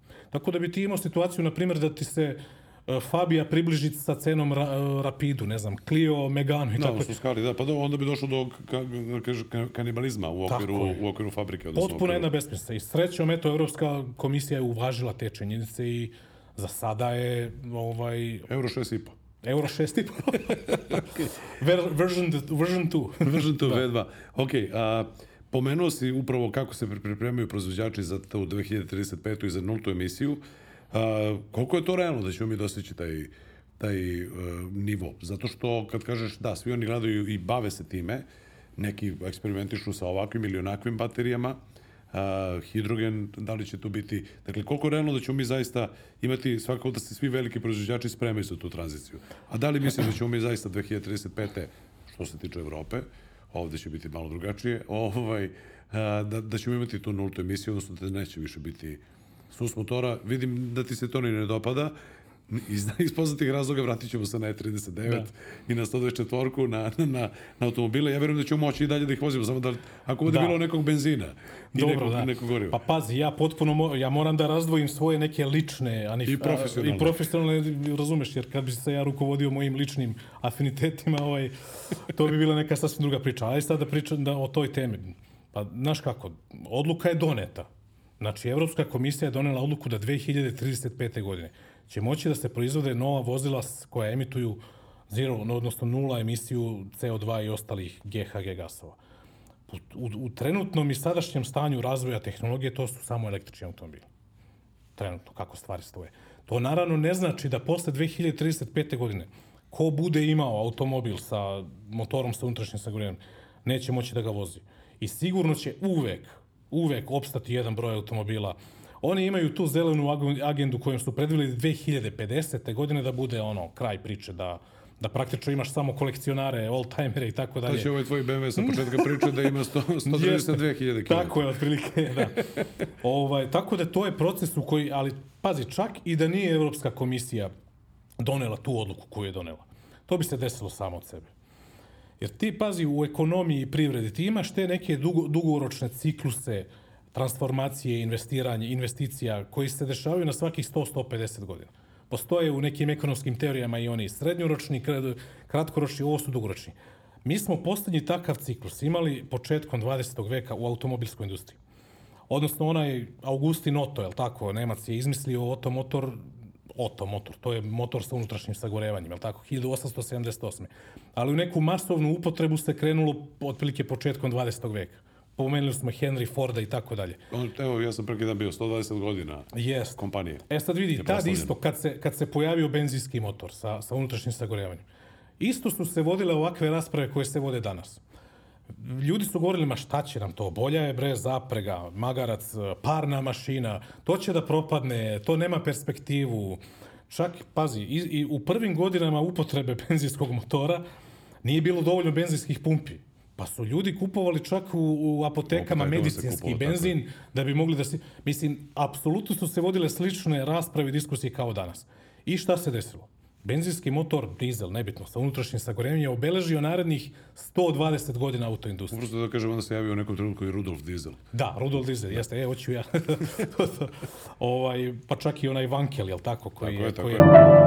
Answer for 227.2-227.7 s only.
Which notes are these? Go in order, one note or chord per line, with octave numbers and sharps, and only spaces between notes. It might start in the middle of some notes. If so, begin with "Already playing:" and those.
Already playing: G1 F#2 E3 D5
E5